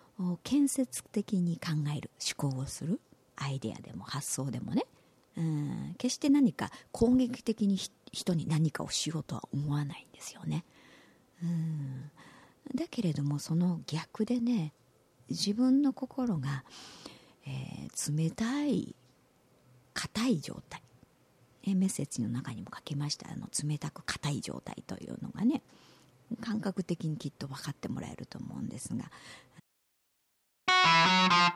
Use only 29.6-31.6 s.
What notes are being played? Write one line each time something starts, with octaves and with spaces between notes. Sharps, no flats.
F#4
E3
F#3
F3